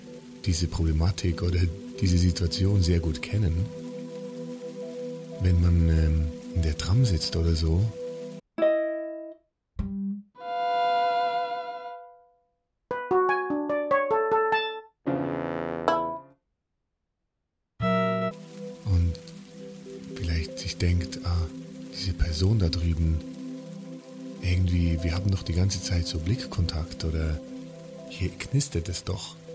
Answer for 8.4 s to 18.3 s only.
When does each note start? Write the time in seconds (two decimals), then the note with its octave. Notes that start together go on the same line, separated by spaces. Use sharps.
8.58 E4 D#5
9.79 G3
10.41 B4 F5
12.91 B4
13.11 F#4
13.29 G#5
13.50 D4
13.70 D5
13.91 C#5
14.11 A4
14.32 A4
14.52 A5
15.06 E2 C#3 F3 D4
15.88 E4
17.80 A#2 F#3 A#4 E5